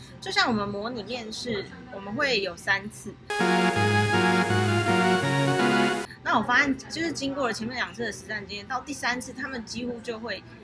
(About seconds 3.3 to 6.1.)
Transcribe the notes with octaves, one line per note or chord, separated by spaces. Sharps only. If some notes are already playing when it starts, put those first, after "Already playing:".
Already playing: G#4
F#3 A#3 F4
G#2 G#4
F#3 A#3 F4
G#2 F#4
F4
F#3 A#3 F4
F#4
C#3 A#4
F#4
G#3 B3 F4
F#4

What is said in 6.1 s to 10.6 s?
那我发现，就是经过了前面两次的实战经验，到第三次，他们几乎就会